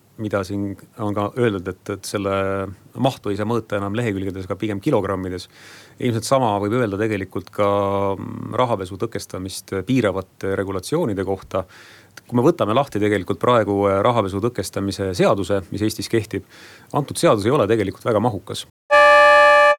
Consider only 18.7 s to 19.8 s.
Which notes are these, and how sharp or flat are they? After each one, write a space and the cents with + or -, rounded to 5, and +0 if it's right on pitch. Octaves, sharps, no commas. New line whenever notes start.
D5 +0 G#5 +30